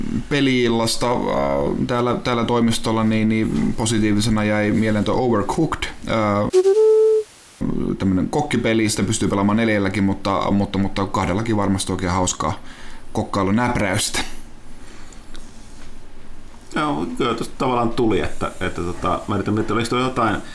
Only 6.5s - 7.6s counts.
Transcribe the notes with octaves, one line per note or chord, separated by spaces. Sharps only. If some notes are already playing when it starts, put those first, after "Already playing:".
F#4
G4
A4